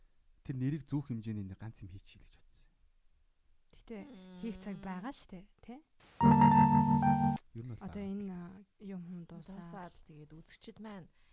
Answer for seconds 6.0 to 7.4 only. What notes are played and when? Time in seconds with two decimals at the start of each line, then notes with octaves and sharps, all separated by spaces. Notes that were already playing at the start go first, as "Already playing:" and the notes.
6.21 E2 D3 G3 A#3 A#5
6.31 A5
6.41 A#5
6.51 A5
7.03 G5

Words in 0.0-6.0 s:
тэр нэрийг зүүх хэмжээний ганц юм хийчихье гэж бодсон. Гэтэ хийх цаг байгаа штэ тий.